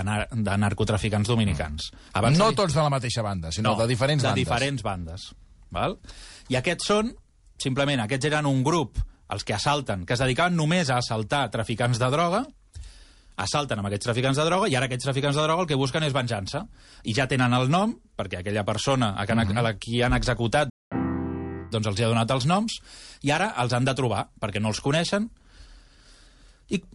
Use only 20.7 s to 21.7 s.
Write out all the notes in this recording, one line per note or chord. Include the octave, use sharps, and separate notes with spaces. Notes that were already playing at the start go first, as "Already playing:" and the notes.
F2 C3 E3 G3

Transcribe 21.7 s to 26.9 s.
doncs els hi ha donat els noms, i ara els han de trobar, perquè no els coneixen, i